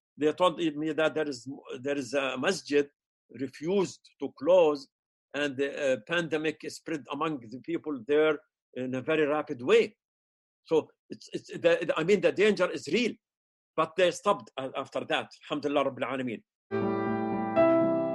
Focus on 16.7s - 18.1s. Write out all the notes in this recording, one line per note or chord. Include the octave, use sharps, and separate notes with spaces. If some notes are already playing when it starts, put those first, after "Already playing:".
Already playing: A2 G4 G5
G3
A2
G3
C3 E4 E5
E3 G3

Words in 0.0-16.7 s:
they told me that there is there is a masjid refused to close, and the uh, pandemic spread among the people there in a very rapid way. So it's, it's the, I mean the danger is real, but they stopped after that. Alhamdulillah Rabbil Alameen.